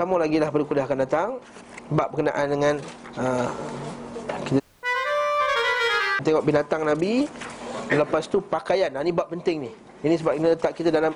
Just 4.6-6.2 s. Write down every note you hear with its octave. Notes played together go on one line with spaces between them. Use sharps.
B4
C5
D5
C5
C#5
A#4
B4
B4
A#4
G#4
G4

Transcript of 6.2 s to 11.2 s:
tengok binatang Nabi Lepas tu pakaian. Ini bab penting ni. Ini sebab ini letak kita dalam